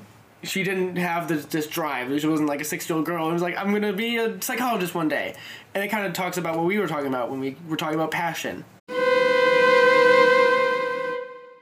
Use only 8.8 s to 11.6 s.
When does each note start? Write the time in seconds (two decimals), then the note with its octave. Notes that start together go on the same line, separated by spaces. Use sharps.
8.93 B4 C5